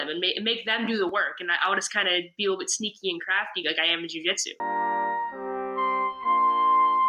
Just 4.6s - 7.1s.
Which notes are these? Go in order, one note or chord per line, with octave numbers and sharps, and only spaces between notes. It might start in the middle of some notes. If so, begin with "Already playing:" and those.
Already playing: G3 A#3 D4 F4 A#5
G3 C4 G4
C6
A#3 D4 F4 C6